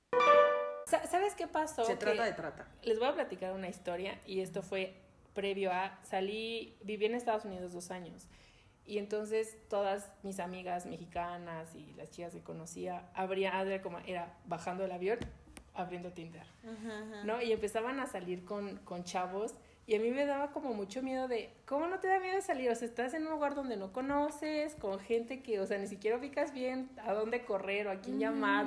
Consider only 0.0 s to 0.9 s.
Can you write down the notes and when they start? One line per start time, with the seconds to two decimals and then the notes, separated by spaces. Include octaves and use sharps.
0.13 B4
0.20 D6
0.27 D5
0.34 B4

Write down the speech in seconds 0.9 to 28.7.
Sa- ¿Sabes qué pasó? Se Que trata de trata. Les voy a platicar una historia y esto fue previo a salí, viví en Estados Unidos dos años y entonces todas mis amigas mexicanas y las chicas que conocía abría, era como era bajando el avión, abriendo Tinder, Ajá, ajá. ¿no? Y empezaban a salir con, con chavos y a mí me daba como mucho miedo de, ¿cómo no te da miedo salir? O sea, estás en un lugar donde no conoces, con gente que, o sea, ni siquiera ubicas bien a dónde correr o a quién llamar.